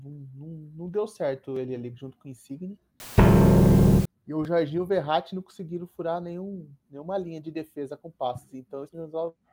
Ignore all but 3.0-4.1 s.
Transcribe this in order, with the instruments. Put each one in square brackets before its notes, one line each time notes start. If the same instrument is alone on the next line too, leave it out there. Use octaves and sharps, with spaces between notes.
[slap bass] D1 C2 F3